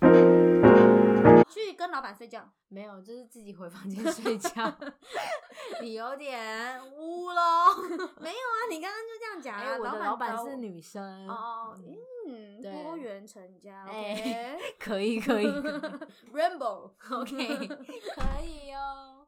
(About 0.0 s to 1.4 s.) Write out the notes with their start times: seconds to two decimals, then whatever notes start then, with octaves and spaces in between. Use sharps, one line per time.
0.02 F3 C4 D#4 A#4
0.63 A#2 G#3 C4 F#4 A#4
1.25 A#2 F3 A#3 D#4 G#4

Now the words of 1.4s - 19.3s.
去跟老板睡觉。没有，就是自己回房间睡觉。你有点 污喽。没有啊，你刚刚就这样讲哎、啊。我的板找我老板是女生哦，嗯多元成家哎。可以可以 Rainbow，OK， 可以哦。